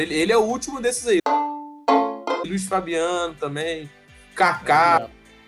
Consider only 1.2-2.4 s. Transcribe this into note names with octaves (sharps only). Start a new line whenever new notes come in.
D4
A3 C#4 F4
F4 C5